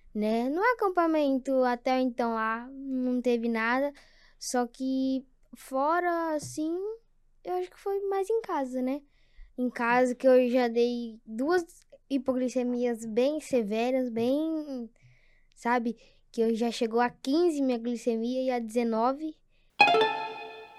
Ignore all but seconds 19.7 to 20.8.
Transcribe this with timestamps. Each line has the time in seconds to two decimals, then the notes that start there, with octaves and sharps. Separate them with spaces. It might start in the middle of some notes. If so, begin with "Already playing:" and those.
19.81 G#5
19.87 F5
19.94 A4
20.01 A5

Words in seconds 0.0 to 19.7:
né? No acampamento até então lá não teve nada, só que fora assim, eu acho que foi mais em casa, né? Em casa que eu já dei duas hipoglicemias bem severas, bem, sabe? Que eu já chegou a 15 minha glicemia e a 19.